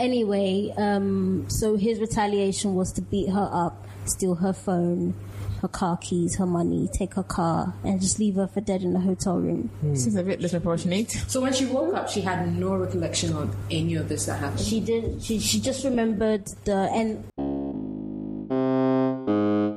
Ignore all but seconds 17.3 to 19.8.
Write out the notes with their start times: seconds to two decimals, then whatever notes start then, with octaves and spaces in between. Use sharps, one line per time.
17.38 C#2
17.73 G#1
18.50 C3
19.27 G#2